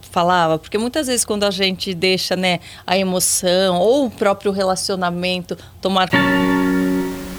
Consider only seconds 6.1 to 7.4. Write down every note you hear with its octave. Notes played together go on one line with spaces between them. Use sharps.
F#3 C#4 A#4 A5